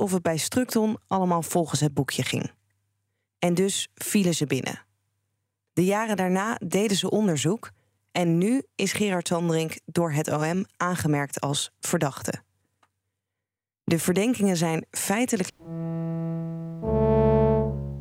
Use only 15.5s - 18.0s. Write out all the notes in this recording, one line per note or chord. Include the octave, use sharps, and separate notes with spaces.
E3
C#2 A3